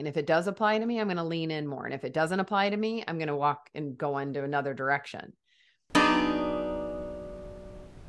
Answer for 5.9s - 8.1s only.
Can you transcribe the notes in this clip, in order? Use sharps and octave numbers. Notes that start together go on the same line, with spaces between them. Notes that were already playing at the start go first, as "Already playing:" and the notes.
F#3 B3 D4 D#4 G#4 D5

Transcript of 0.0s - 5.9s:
And if it does apply to me i'm going to lean in more. And if it doesn't apply to me i'm going to walk and go into another direction.